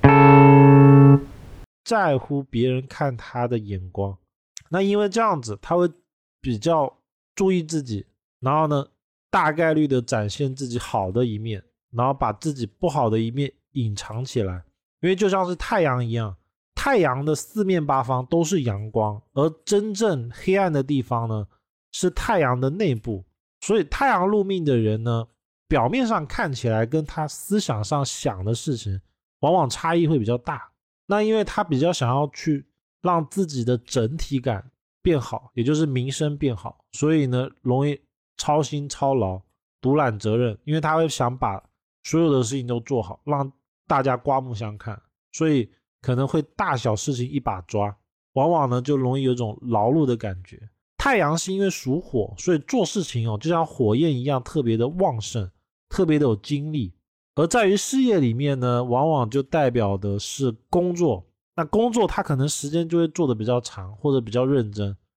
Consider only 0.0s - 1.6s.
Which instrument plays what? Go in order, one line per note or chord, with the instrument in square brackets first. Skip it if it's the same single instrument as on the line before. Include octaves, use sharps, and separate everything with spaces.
[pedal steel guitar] C#3 A4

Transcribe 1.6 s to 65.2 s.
在乎别人看他的眼光。那因为这样子，他会比较注意自己，然后呢，大概率的展现自己好的一面，然后把自己不好的一面隐藏起来。因为就像是太阳一样，太阳的四面八方都是阳光，而真正黑暗的地方呢，是太阳的内部。所以太阳入命的人呢，表面上看起来跟他思想上想的事情，往往差异会比较大。那因为他比较想要去。让自己的整体感变好，也就是名声变好，所以呢，容易操心操劳、独揽责任，因为他会想把所有的事情都做好，让大家刮目相看，所以可能会大小事情一把抓，往往呢就容易有种劳碌的感觉。太阳是因为属火，所以做事情哦，就像火焰一样，特别的旺盛，特别的有精力。而在于事业里面呢，往往就代表的是工作。那工作他可能时间就会做的比较长，或者比较认真，